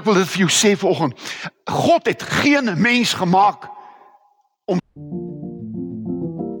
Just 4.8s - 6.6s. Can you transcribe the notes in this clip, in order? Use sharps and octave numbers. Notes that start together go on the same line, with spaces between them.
D3
F3 A#3
D3
F3 A#3
A2
F3 C4
A2
F3 C4
E3
G3 A#3 E4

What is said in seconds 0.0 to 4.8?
ek wil dit vir jou sê vanoggend. God het geen mens gemaak om